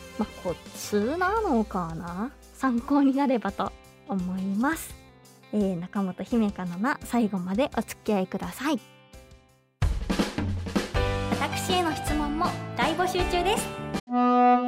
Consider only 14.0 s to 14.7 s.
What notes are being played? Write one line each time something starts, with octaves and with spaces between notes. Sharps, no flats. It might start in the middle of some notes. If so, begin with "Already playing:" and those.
B3